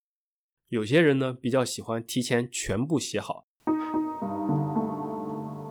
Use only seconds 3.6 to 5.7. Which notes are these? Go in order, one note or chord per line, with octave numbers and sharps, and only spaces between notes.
D#4
D#4
G2
D3
A3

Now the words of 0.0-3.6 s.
有些人呢比较喜欢提前全部写好，